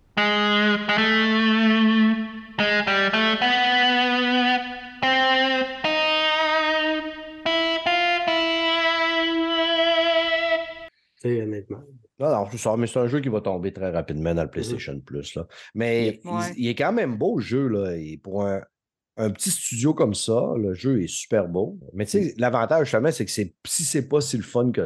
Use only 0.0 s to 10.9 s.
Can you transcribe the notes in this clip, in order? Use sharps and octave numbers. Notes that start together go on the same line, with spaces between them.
G#3
G#3
A3
G#3
G3
A3
B3
C4
D#4
E4
F4
E4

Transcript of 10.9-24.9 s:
Tu sais, honnêtement. Non, non, c'est ça, mais c'est un jeu qui va tomber très rapidement dans le PlayStation Plus. Là. Mais il- Ouais. il, est quand même beau, le jeu. Là. Et pour un, un petit studio comme ça, le jeu est super beau. Mais tu sais, l'avantage, justement, c'est que c'est, si c'est pas si le fun que